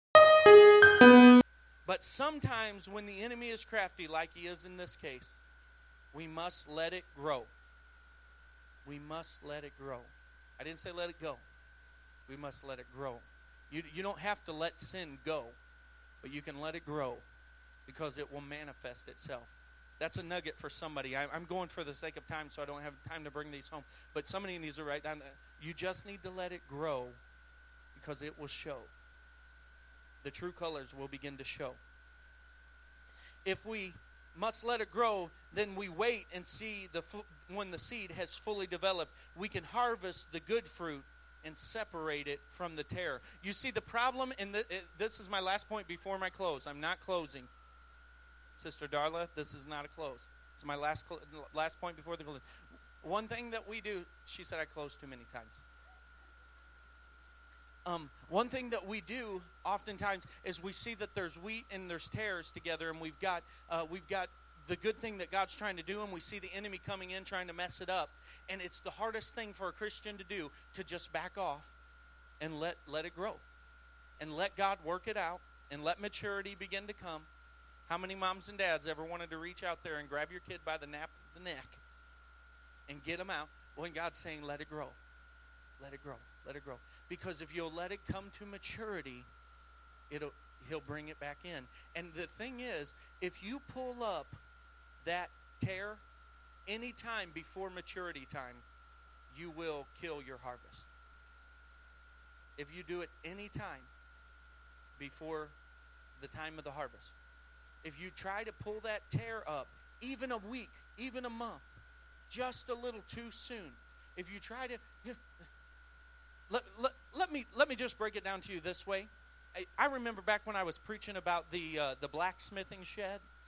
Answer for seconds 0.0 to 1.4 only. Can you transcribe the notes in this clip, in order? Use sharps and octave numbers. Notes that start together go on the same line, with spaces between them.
D#5
G#4
G6
B3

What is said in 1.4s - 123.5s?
But sometimes when the enemy is crafty, like he is in this case, we must let it grow. We must let it grow. I didn't say let it go. We must let it grow. You, you don't have to let sin go, but you can let it grow because it will manifest itself. That's a nugget for somebody. I, am going for the sake of time, so I don't have time to bring these home. But somebody needs to write down that you just need to let it grow because it will show the true colors will begin to show. If we must let it grow, then we wait and see the when the seed has fully developed, we can harvest the good fruit and separate it from the tare. You see the problem in the, it, this is my last point before my close. I'm not closing. Sister Darla, this is not a close. It's my last cl- last point before the close. One thing that we do, she said I close too many times. Um, one thing that we do oftentimes is we see that there's wheat and there's tares together, and we've got uh, we've got the good thing that God's trying to do, and we see the enemy coming in trying to mess it up. And it's the hardest thing for a Christian to do to just back off and let let it grow, and let God work it out, and let maturity begin to come. How many moms and dads ever wanted to reach out there and grab your kid by the nape of the neck and get them out when God's saying, "Let it grow, let it grow, let it grow." Because if you'll let it come to maturity, it'll he'll bring it back in. And the thing is, if you pull up that tare any time before maturity time, you will kill your harvest. If you do it any time before the time of the harvest, if you try to pull that tare up, even a week, even a month, just a little too soon, if you try to let, let, let, me, let me just break it down to you this way. I, I remember back when I was preaching about the, uh, the blacksmithing shed,